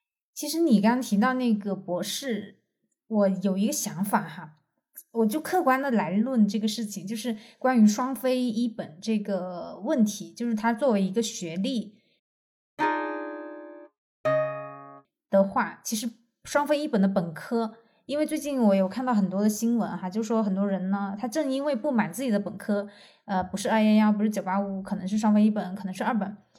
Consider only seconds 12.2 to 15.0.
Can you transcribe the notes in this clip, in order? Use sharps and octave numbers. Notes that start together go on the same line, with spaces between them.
D4 D#4 F4 G#4
C#3 D#5